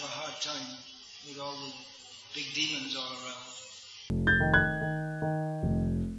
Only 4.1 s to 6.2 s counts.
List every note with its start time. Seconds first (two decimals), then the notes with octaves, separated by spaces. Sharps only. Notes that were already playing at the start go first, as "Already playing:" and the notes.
Already playing: F1
4.27 G6 A6
4.40 D#3
4.54 F#6 G#6
4.81 D#3
5.22 D#3
5.63 F1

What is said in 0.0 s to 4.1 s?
a hard time with all the big demons all around.